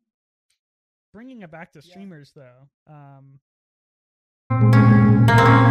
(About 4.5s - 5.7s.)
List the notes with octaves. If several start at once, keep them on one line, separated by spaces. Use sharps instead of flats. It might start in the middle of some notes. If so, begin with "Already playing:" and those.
Already playing: A#2 C4
G#3
C#4
A#2
A#2
A#3
A#2 C4
C#4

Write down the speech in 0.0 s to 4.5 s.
Bringing it back to Yeah. streamers though. Um